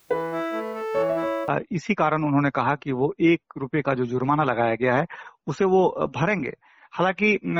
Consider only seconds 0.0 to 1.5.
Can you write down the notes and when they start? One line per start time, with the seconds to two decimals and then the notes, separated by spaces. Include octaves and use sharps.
0.11 E3 B4
0.32 E4
0.53 A3
0.74 A4
0.95 E3 C#5
1.09 E5
1.16 E4
1.22 C#5